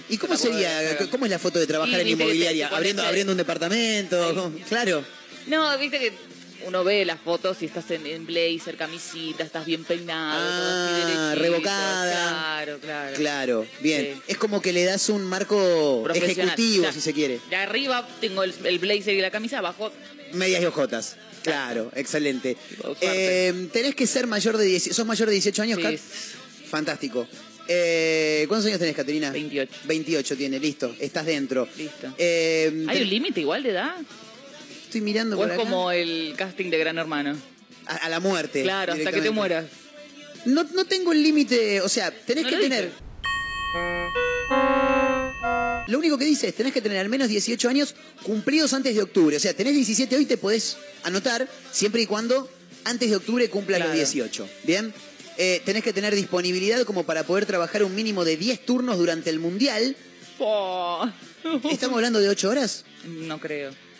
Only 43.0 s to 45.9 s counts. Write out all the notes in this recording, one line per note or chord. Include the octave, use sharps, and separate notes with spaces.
C#6 A#6 G7
F3
B4 E7
C4 C#4
E7
B3 F5